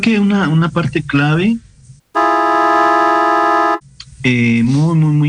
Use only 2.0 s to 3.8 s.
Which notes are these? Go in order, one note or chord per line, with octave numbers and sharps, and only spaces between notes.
E4 F4 G#4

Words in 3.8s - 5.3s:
eh, muy, muy, muy